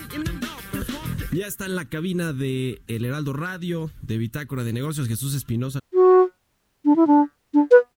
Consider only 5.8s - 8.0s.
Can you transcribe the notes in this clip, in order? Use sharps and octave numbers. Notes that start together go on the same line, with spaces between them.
F#4
D4
E4
D4
D4
B4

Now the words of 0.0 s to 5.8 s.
Ya está en la cabina de El Heraldo Radio, de Bitácora de Negocios, Jesús Espinosa,